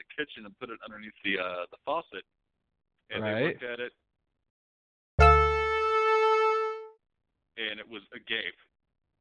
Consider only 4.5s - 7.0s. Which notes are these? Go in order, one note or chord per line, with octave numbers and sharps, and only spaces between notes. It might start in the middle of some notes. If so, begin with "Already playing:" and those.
D2 A4 F5 E6